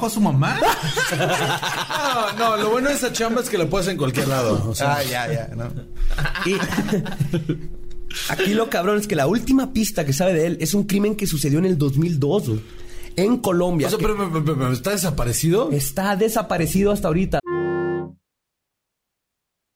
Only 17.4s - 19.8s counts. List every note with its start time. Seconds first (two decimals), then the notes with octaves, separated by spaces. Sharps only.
17.46 F2 D#3 F#3 F4